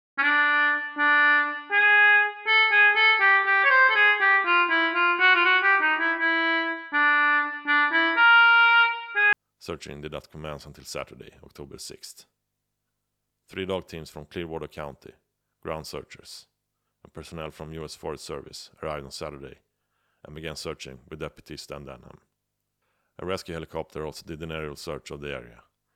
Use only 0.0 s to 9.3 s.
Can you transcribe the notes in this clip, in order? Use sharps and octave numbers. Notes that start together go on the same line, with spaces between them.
C#4
D4
D4
G#4
A4
G#4
A4
G4
G4
C#5
C5
A4
G#4
G4
F4
E4
F4
F#4
F4
F#4
G4
D#4
E4
E4
D4
D4
E4
A#4
G#4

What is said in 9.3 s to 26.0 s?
searching did not commence until Saturday, October 6th. Three dog teams from Clearwater County, ground searchers, and personnel from U.S. Forest Service arrived on Saturday and began searching with Deputy Stan Denham. A rescue helicopter also did an aerial search of the area.